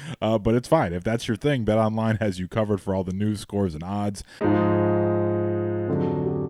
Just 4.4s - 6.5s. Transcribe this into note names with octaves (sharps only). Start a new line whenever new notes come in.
G#2 F3 G#3 D#4
F2 D3 F#3 A4
G#4
G4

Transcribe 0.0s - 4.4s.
Uh, but it's fine if that's your thing. Bet Online has you covered for all the news, scores, and odds.